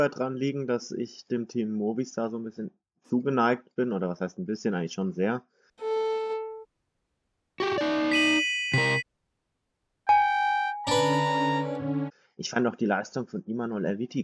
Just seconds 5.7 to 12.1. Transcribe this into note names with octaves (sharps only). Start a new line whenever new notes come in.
A4
F#4 G4
D#4 D5
B6 D#7 F#7
C3 A#4 B6
G5 G#5
D3 C#4 D4 B4 A#5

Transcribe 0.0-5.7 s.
weit dran liegen, dass ich dem Team Movistar so ein bisschen zugeneigt bin, oder was heißt ein bisschen, eigentlich schon sehr.